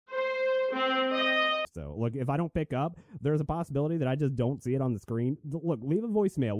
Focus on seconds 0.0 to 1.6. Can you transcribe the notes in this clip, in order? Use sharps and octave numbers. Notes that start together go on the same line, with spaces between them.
C5
C4
D#5